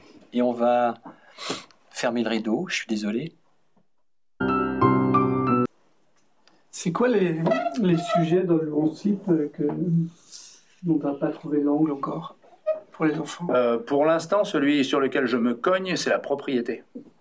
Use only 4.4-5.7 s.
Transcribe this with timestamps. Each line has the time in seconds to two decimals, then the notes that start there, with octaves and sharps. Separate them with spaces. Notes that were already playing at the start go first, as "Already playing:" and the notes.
Already playing: C2 C3 G3 F6 G6
4.48 E6
4.81 C2 C3 G3 C6
5.14 D6
5.47 B2 B3 E6